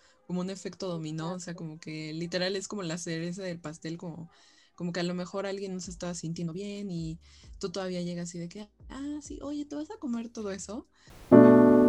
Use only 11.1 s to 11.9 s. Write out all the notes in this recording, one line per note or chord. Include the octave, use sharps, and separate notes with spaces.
B2 A3 D4